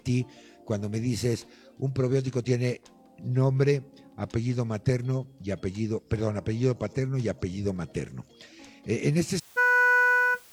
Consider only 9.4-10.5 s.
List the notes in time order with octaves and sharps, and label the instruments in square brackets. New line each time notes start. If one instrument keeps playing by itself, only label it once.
[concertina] B4